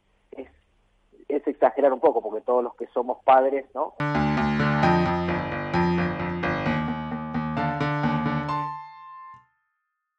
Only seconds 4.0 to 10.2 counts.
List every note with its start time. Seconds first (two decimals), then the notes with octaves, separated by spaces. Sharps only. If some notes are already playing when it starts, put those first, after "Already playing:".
Already playing: D3
4.15 D2
4.37 D2
4.59 D3
4.82 F2 D#5 G5
5.06 F2
5.28 G1
5.51 G1
5.74 F2
5.98 G1
6.20 F2
6.43 G1
6.66 D#2
6.88 D#2
7.11 D#2
7.34 D#2
7.57 D3 F5 A5
7.80 D3
8.03 D#2
8.26 D3
8.49 A5 C6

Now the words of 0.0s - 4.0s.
es, exagerar un poco, porque todos los que somos padres, ¿no?